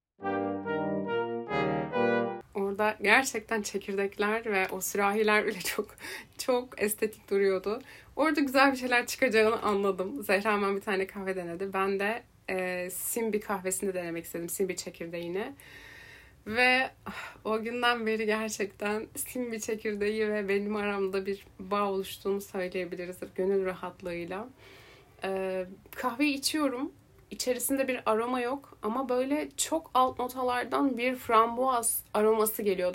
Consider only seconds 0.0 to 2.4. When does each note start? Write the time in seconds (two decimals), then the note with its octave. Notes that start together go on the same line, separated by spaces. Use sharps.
0.21 G2 G3 A#3 G4
0.64 G2 D#3 G3 A#4
1.06 A#2 A#3 A#4
1.48 D#2 C#3 G3 A#3 G#4
1.91 A#2 G3 A#3 B4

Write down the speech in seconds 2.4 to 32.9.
Orada gerçekten çekirdekler ve o sürahiler bile çok çok estetik duruyordu. Orada güzel bir şeyler çıkacağını anladım. Zehra hemen bir tane kahve denedi. Ben de e, Simbi kahvesini denemek istedim. Simbi çekirdeğini. Ve o günden beri gerçekten Simbi çekirdeği ve benim aramda bir bağ oluştuğunu söyleyebiliriz. Gönül rahatlığıyla. E, kahveyi içiyorum İçerisinde bir aroma yok ama böyle çok alt notalardan bir frambuaz aroması geliyor.